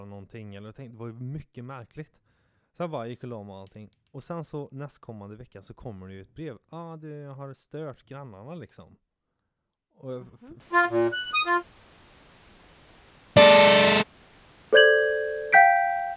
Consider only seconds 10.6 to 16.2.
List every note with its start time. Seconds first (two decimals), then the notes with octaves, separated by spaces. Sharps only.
10.73 F4
10.89 A#2
11.13 F#6
11.34 D#6
11.46 F4
13.37 G#3 A4 D5
14.73 A4 C5 D5 G6 G#6 F#7
15.53 F5 G5 G6 B6 D7